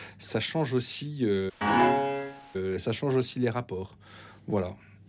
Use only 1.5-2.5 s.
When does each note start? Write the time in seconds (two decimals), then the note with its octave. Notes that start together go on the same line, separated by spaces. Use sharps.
1.61 G#2
1.67 E3
1.73 B2
1.79 C#3